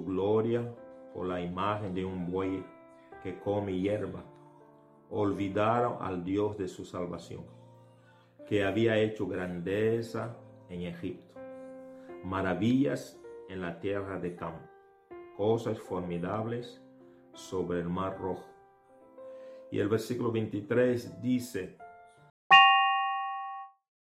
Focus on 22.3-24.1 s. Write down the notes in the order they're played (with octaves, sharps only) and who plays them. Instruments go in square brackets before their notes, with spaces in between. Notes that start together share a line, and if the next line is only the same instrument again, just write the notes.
[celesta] G5 C#6 A#6 D#7 F7